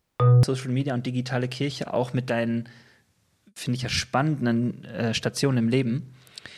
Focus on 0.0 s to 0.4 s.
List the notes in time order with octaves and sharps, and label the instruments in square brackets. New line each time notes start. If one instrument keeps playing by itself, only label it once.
[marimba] B2